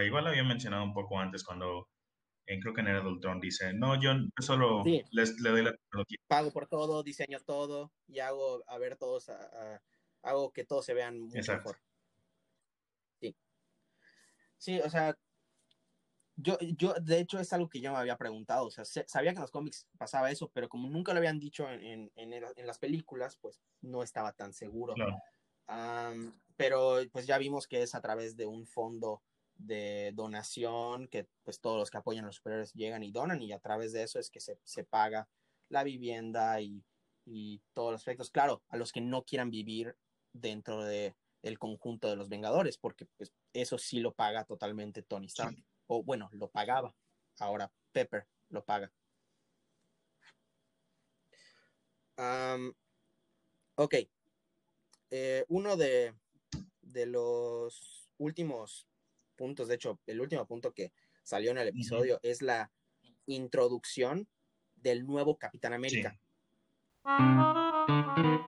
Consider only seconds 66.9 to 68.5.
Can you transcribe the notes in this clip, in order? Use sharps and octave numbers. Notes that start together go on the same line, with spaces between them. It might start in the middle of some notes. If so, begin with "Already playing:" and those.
C#4
C3 D4
D#4
E4
D#4
D3 D4
C#4
E3
D#3 B3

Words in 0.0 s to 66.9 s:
Igual lo había mencionado un poco antes cuando creo que en Era Ultron dice, no, yo solo les, le doy la. Pago por todo, diseño todo y hago a ver todos, hago que todos se vean mucho mejor. Sí. Sí, o sea, yo, yo, de hecho, es algo que yo me había preguntado. O sea, sabía que en los cómics pasaba eso, pero como nunca lo habían dicho en, las películas, pues no estaba tan seguro. pero pues ya vimos que es a través de un fondo de donación, que pues todos los que apoyan a los superiores llegan y donan, y a través de eso es que se, paga la vivienda y, todos los aspectos. Claro, a los que no quieran vivir dentro de el conjunto de los Vengadores, porque pues eso sí lo paga totalmente Tony Stark o bueno, lo pagaba. Ahora Pepper lo paga. ok. Eh, uno de, de, los últimos puntos, de hecho, el último punto que salió en el episodio es la introducción del nuevo Capitán América.